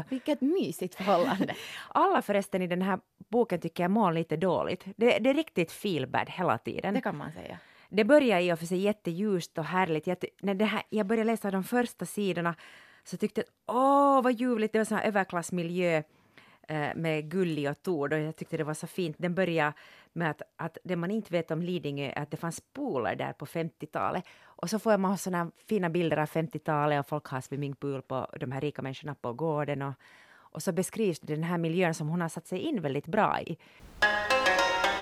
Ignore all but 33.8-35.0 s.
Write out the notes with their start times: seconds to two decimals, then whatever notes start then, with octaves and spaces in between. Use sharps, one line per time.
34.02 G#3
34.30 C4
34.46 F#3
34.59 A#4
34.84 G3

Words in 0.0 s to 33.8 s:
Vilket mysigt förhållande. Alla förresten i den här boken tycker jag mår lite dåligt. Det, det är riktigt feel bad hela tiden. Det kan man säga. Det börjar i och för sig jätteljust och härligt. Jag, när det här, jag började läsa de första sidorna så tyckte jag åh vad ljuvligt, det var sån här överklassmiljö eh, med Gulli och Tord och jag tyckte det var så fint. Den börjar med att, att det man inte vet om Lidingö är att det fanns pooler där på 50-talet. Och så får man såna fina bilder av 50-talet och folk har swimmingpool på de här rika människorna på gården och, och så beskrivs den här miljön som hon har satt sig in väldigt bra i.